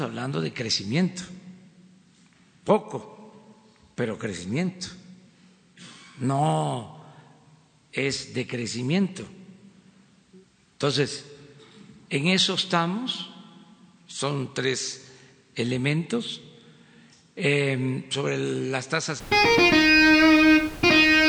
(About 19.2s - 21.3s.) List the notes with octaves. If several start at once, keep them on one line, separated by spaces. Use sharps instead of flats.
G#4
A#4
F4
D#4
F4
D#4